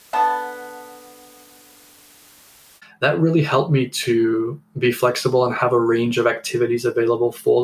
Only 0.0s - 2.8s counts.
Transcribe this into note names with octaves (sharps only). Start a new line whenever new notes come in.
D3 B3 A5